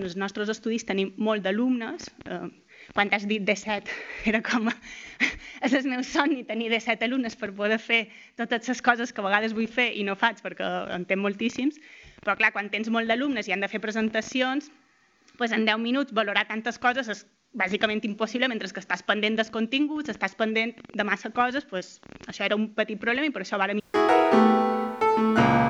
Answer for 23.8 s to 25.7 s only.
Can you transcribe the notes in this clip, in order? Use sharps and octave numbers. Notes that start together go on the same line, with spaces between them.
E4 F#4 G#4
G#4 A#4 B4 E5 F#5
A3 B3 G4
A4
A3
C#2 A#2 F5 F#6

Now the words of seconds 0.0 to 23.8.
els nostres estudis tenim molt d'alumnes, eh, quan has dit 17, era com... és el meu somni tenir 17 alumnes per poder fer totes les coses que a vegades vull fer i no faig perquè en tenc moltíssims, però clar, quan tens molt d'alumnes i han de fer presentacions, pues en 10 minuts valorar tantes coses és bàsicament impossible mentre que estàs pendent dels continguts, estàs pendent de massa coses, doncs això era un petit problema i per això vàrem